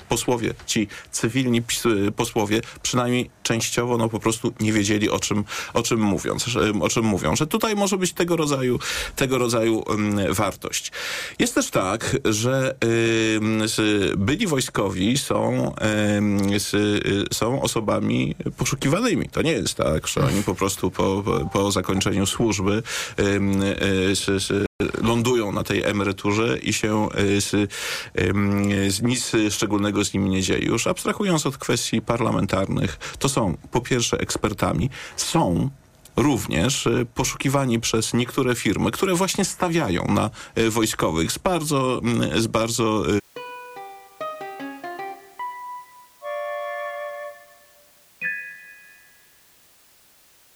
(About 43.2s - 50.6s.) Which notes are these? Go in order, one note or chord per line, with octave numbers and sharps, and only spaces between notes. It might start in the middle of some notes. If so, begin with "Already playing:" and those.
B4
G4
D#5
G4
C#4
F4
G4
B5
D5 F5 C#6
G#6 A6 B6 D#7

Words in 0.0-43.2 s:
Posłowie, ci cywilni posłowie, przynajmniej częściowo, no po prostu nie wiedzieli o czym, o czym mówiąc, o czym mówią, że tutaj może być tego rodzaju, tego rodzaju em, wartość. Jest też tak, że byli wojskowi są, y, są osobami poszukiwanymi. To nie jest tak, że oni po prostu po, po, zakończeniu służby y, lądują na tej emeryturze i się y, z, z nic szczególnego z nimi nie dzieje. Już abstrahując od kwestii parlamentarnych, to są po pierwsze ekspertami, są również y, poszukiwani przez niektóre firmy, które właśnie stawiają na y, wojskowych z bardzo, mm, z bardzo